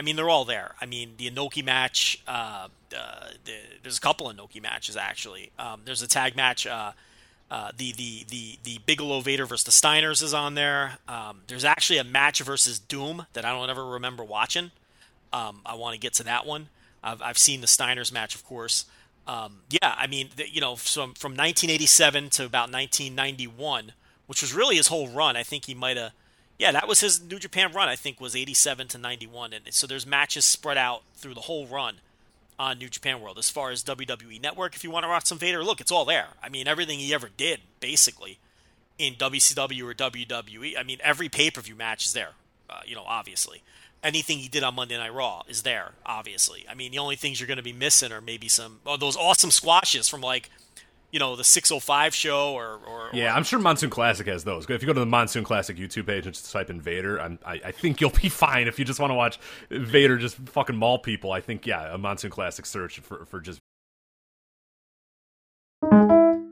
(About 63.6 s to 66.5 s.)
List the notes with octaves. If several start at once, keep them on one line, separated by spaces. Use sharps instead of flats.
D#4
G#3
G#4
E4